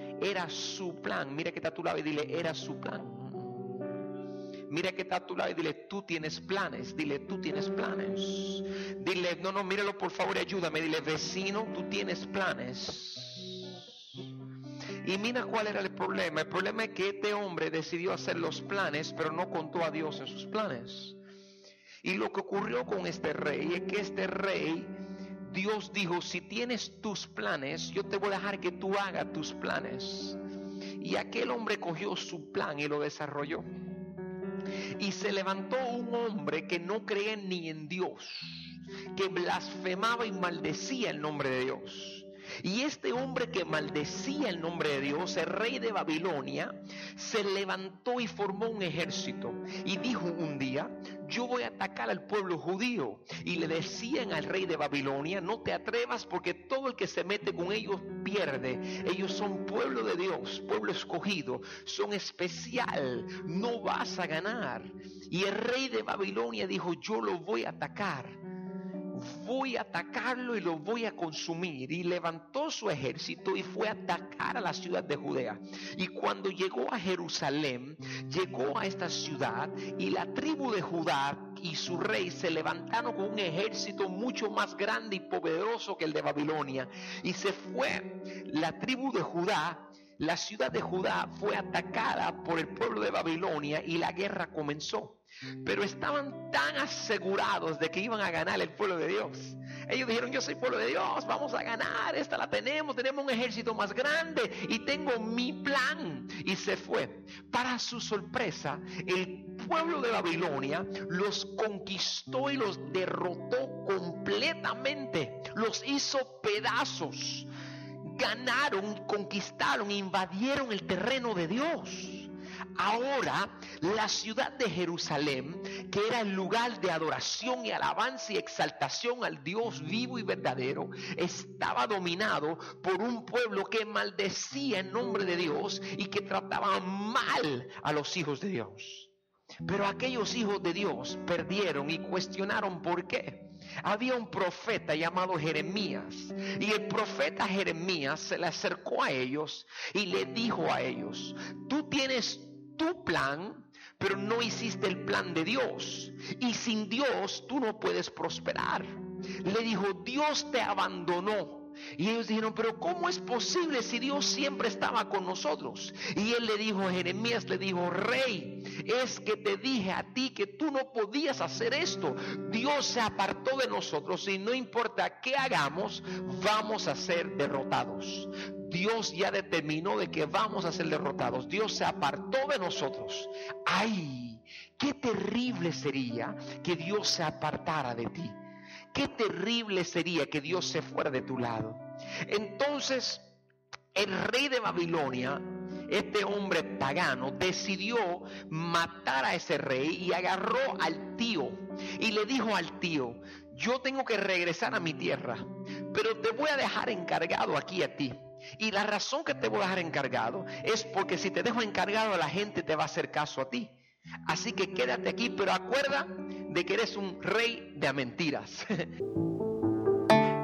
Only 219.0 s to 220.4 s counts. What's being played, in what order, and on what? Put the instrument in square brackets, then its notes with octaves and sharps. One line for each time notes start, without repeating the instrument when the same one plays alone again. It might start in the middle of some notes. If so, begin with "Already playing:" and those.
Already playing: [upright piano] A2 G4
A1
A3
A2
G4
[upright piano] D3 [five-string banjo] A3